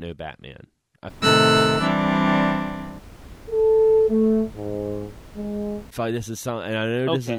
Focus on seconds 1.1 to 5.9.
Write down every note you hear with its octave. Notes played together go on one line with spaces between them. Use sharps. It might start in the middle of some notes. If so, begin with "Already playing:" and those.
A2 C3 D#3 A4 E6 F#6
E3 G3 C4 D4
A4
A3
G#2
G#3